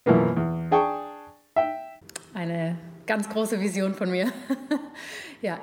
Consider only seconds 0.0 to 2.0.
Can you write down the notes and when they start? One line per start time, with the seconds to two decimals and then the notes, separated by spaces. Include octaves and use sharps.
0.06 F#2 B2 E3 F3 A#3 B3
0.37 E2
0.71 D4 G#4 G5 A5 C#6
1.56 E5 G5